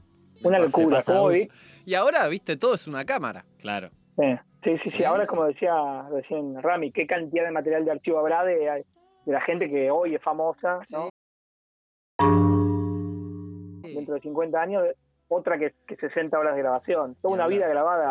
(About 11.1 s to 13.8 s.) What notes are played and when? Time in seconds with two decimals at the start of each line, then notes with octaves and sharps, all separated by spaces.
12.19 G2 F3 D4 G#4 C#6